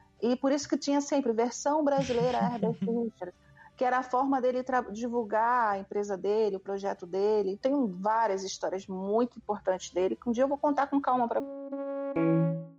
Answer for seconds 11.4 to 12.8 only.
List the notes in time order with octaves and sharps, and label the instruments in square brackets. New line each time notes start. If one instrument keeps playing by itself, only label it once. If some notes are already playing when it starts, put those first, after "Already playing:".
Already playing: [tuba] C#4
C#4
[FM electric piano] E3 [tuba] C#4